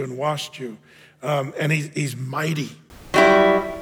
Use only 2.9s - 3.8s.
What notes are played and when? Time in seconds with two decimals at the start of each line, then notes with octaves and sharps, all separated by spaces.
3.14 F#3 G3 E4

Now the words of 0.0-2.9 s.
and washed you, um, and he, he's mighty,